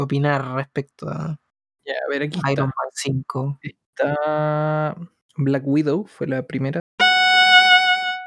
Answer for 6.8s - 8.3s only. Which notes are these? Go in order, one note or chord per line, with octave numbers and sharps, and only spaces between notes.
F#5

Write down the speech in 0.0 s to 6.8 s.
opinar respecto a Ya, a ver, aquí Iron. Man 5. Está Black Widow, fue la primera